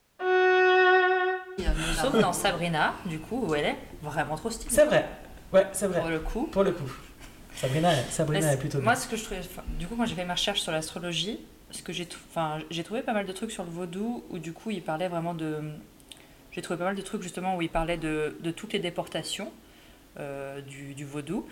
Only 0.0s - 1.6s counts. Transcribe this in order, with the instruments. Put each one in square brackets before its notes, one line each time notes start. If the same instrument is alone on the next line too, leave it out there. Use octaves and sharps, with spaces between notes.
[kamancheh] F#4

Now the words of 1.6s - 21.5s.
Sauf dans Sabrina, du coup, où elle est vraiment trop stylée. C'est vrai, ouais, c'est vrai. Pour le coup. Pour le coup. Sabrina, Sabrina est plutôt moi, bien. ce que je trouvais, du coup, moi j'ai fait ma recherche sur l'astrologie, parce que j'ai, t- enfin, j'ai trouvé pas mal de trucs sur le vaudou où du coup il parlait vraiment de, j'ai trouvé pas mal de trucs justement où il parlait de, de toutes les déportations euh, du, du vaudou.